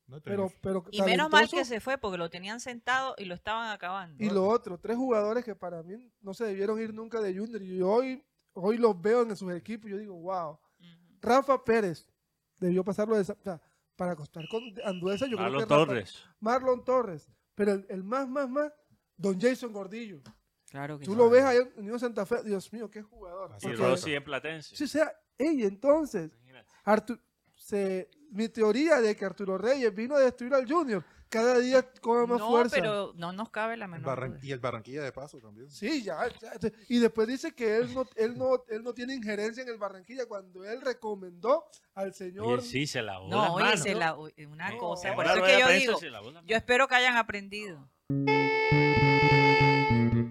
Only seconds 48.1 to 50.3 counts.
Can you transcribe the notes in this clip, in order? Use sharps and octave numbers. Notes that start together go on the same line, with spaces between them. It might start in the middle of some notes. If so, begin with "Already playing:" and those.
Already playing: C#3
A4
D3
A#2
C#3
D3
C#3
C#3
A#2
A#2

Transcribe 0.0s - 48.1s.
No, Pero, pero Y menos mal que se fue porque lo tenían sentado y lo estaban acabando. Y lo otro, tres jugadores que para mí no se debieron ir nunca de Junior. Y hoy, hoy los veo en sus equipos y yo digo, wow. Rafa Pérez debió pasarlo de esa, o sea, para acostar con Anduesa. Yo Marlon creo que Rafa- Torres. Marlon Torres. Pero el, el más, más, más, Don Jason Gordillo. Claro que Tú lo ves ahí en Unión Santa Fe. Dios mío, qué jugador. Y Rossi en Platense. Sí, o sea, ey, entonces. Artu- se, mi teoría de que Arturo Reyes vino a destruir al Junior, cada día cobra más No, fuerza. pero no nos cabe la menor Barran- y el Barranquilla de paso también. Sí, ya. Y después dice que él no, él no, él no tiene injerencia en el Barranquilla cuando él recomendó al señor. Oye, sí, se lavó No, las oye, manos. se la- una cosa. Por eso es que yo digo, yo espero que hayan aprendido.